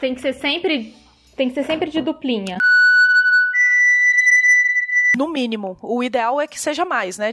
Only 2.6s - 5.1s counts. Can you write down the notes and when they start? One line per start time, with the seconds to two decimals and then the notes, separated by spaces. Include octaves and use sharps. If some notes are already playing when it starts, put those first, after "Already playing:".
Already playing: F#6
3.53 B6
4.90 B6